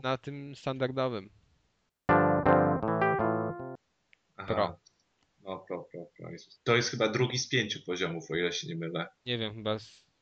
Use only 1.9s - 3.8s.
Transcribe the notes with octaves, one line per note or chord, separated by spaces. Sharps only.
G2 D3 F3 D4
G2 D3 F3 C4
A2
E3
G4
A2 E3 F4
C3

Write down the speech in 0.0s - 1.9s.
na tym standardowym.